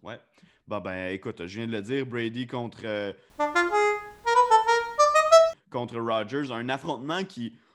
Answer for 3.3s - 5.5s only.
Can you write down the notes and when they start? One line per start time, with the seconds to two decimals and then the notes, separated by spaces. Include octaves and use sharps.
3.40 D4
3.55 F4
3.71 G#4
4.26 A#4
4.35 B4
4.51 A4
4.67 A#4
4.99 D5
5.15 D#5
5.32 E5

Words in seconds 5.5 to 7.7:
contre Rodgers. Un affrontement qui,